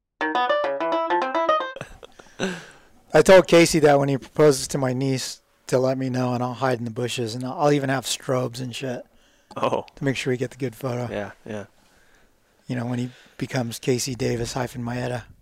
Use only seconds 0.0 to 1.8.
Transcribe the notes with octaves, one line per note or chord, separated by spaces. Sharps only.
D#3
B3
D5
C#3
E3
E4
F3
C4
E4
D#5
C5